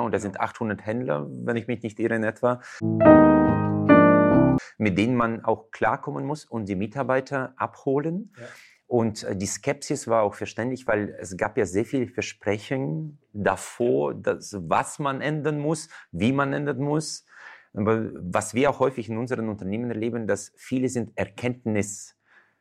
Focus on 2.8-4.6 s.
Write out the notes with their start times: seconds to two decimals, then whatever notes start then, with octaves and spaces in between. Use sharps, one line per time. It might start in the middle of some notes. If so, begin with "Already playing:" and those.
Already playing: A2 E3
3.00 E5
3.05 D#2 D#3 G#3 B3 D#4 D#5
3.47 G#2 D#3 G#3
3.89 G#2 F3 A#3 D4 D5
4.31 C2 C3 E3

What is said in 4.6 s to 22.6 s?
mit denen man auch klarkommen muss und die Mitarbeiter abholen. Ja. Und äh, die Skepsis war auch verständlich, weil es gab ja sehr viele Versprechen davor, dass, was man ändern muss, wie man ändern muss. Aber was wir auch häufig in unseren Unternehmen erleben, dass viele sind Erkenntnis